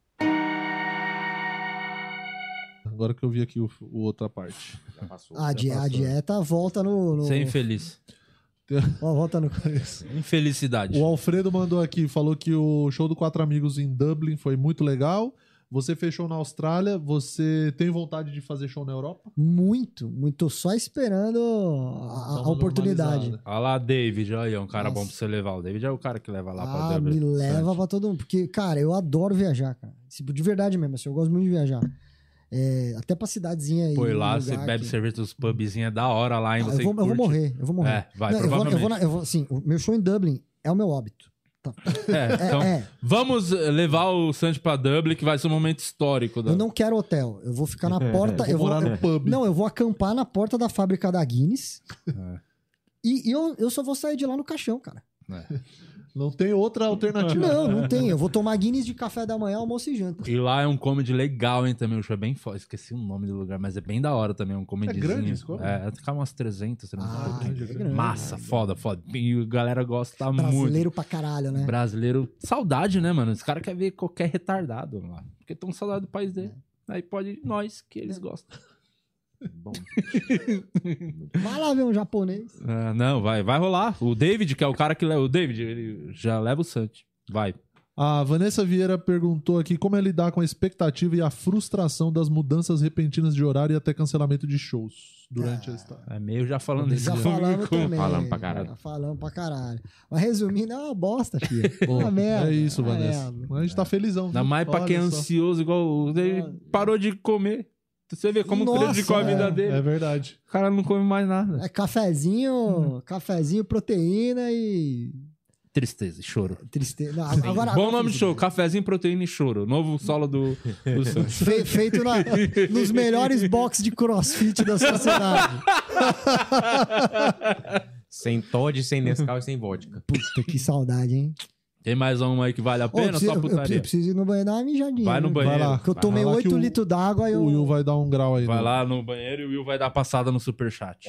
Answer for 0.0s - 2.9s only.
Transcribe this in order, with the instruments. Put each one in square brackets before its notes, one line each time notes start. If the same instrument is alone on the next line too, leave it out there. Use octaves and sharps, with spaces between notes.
[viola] E3 G3 [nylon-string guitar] D#4 [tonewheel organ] F#5 [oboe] A#5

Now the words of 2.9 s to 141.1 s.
Agora que eu vi aqui o, o outra parte. Já passou. A, di- a passou. dieta volta no. no Ser é infeliz. Ó, volta no. Infelicidade. O Alfredo mandou aqui, falou que o show do Quatro Amigos em Dublin foi muito legal. Você fechou na Austrália. Você tem vontade de fazer show na Europa? Muito, muito. Tô só esperando a, a uma oportunidade. Olha lá, David, olha aí, é um cara Nossa. bom pra você levar. O David é o cara que leva lá pra Ah, Dublin. me leva pra todo mundo. Porque, cara, eu adoro viajar, cara. De verdade mesmo, assim, eu gosto muito de viajar. É, até pra cidadezinha aí. E lá você bebe que- cerveja dos pubzinhos, é da hora lá, hein? Ah, Você eu, vou, eu vou morrer, eu vou morrer. É, vai, Não, eu vou, eu vou, provavelmente. na- eu vou, assim, o meu show em Dublin é o meu óbito. Tá. É, então, é. vamos eh, levar o Santos pra Dublin, que vai ser um momento histórico. Da... Eu não quero hotel. Eu vou ficar na porta. Vou eu vou, morar no eu- pub. Não, eu vou acampar na porta da fábrica da Guinness. É. E, e eu, eu só vou sair de lá no caixão, cara. É. Não tem outra alternativa. Não, não tem. Eu vou tomar Guinness de café da manhã, almoço e janta. E lá é um comedy legal, hein, também. O show é bem foda. Esqueci o nome do lugar, mas é bem da hora também. É um comedyzinho. grande esse comedy? É, ficar umas 300, 300 Ah, é grande. Massa, foda, foda. E a galera gosta muito. Brasileiro pra caralho, né? Brasileiro. Saudade, né, mano? Os caras querem ver qualquer retardado lá. Porque estão saudade do país dele. Aí pode nós, que eles gostam. Bom. Vai lá ver um japonês. Ah, não, vai, vai rolar. O David, que é o cara que leva. O David, ele já leva o Santi. Vai. A Vanessa Vieira perguntou aqui como é lidar com a expectativa e a frustração das mudanças repentinas de horário e até cancelamento de shows durante a estada. É meio já falando isso. Já falamos também. Falamos pra caralho. Já falamos pra caralho. Mas resumindo, é uma bosta, filho. Bom, uma merda. é isso, uma Vanessa. Mas a gente tá felizão. Ainda mais pra quem é ansioso, igual o David parou de comer. Você vê como Nossa, prejudicou a vida é, dele. É verdade. O cara não come mais nada. É cafezinho, cafezinho, proteína e Tristeza e choro. tristeza. Não, agora, Bom agora nome de show, cafezinho, proteína e choro. Novo solo do, do Santos. Fe- feito na- nos melhores boxes de crossfit da sociedade. Sem Todd, sem Nescau e sem vodka. Puta, que saudade, hein? Tem mais uma aí que vale a Ô, pena eu ou preciso, só eu putaria? preciso ir no banheiro dar uma mijadinha. Vai no né? banheiro. Vai lá. Porque eu tomei Vai lá 8 que o- litros d'água e eu... O Will vai dar um grau aí. Vai né? lá no banheiro e o Will vai dar passada no superchat.